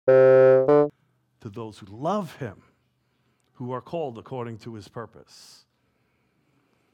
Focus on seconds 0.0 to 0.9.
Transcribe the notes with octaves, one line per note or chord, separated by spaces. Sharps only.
C3
D3